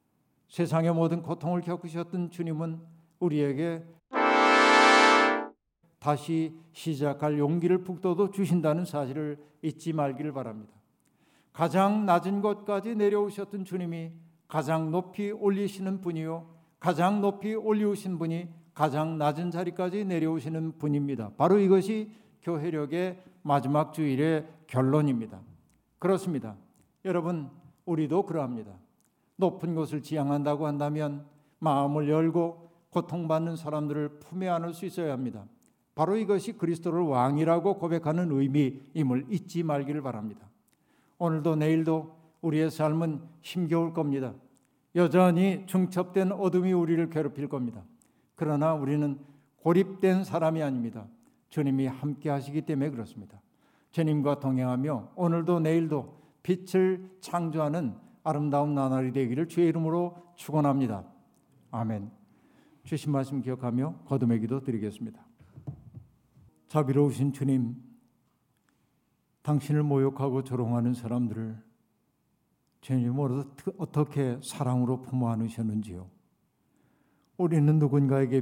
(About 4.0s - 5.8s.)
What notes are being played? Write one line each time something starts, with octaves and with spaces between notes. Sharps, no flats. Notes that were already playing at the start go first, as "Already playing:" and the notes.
A#3 C4 D4 E4 G4 A4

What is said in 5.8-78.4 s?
다시 시작할 용기를 북돋워 주신다는 사실을 잊지 말기를 바랍니다. 가장 낮은 곳까지 내려오셨던 주님이 가장 높이 올리시는 분이요. 가장 높이 올리우신 분이 가장 낮은 자리까지 내려오시는 분입니다. 바로 이것이 교회력의 마지막 주일의 결론입니다. 그렇습니다. 여러분, 우리도 그러합니다. 높은 곳을 지향한다고 한다면 마음을 열고 고통받는 사람들을 품에 안을 수 있어야 합니다. 바로 이것이 그리스도를 왕이라고 고백하는 의미임을 잊지 말기를 바랍니다. 오늘도 내일도 우리의 삶은 힘겨울 겁니다. 여전히 중첩된 어둠이 우리를 괴롭힐 겁니다. 그러나 우리는 고립된 사람이 아닙니다. 주님이 함께 하시기 때문에 그렇습니다. 주님과 동행하며 오늘도 내일도 빛을 창조하는 아름다운 나날이 되기를 주의 이름으로 축원합니다. 아멘. 주신 말씀 기억하며 거듭의 기도 드리겠습니다. 자비로우신 주님, 당신을 모욕하고 조롱하는 사람들을 주님 어떻게 사랑으로 품어 안으셨는지요. 우리는 누군가에게